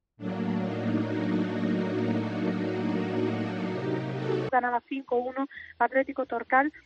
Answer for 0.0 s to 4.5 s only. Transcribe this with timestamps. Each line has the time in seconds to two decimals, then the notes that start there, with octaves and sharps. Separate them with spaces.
0.17 A2 F#3 A#3 D4
0.61 D#4
1.06 D4 F#4
2.82 D4 F#4
3.70 C3 F#3 A#3 D#4 G4
4.14 F#4 A4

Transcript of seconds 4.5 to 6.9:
Ganaba 5-1 Atlético Torcal.